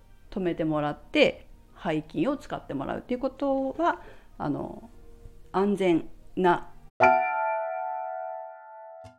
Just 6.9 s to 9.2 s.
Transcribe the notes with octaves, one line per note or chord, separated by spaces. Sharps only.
E5 F#5 A5 F6 D7